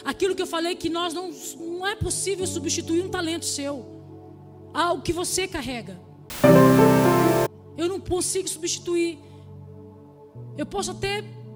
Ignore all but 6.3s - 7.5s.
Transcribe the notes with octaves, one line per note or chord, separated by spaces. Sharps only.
C3 E3 G3 D5
C5
A4
F4
E4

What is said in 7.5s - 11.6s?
Eu não consigo substituir. Eu posso até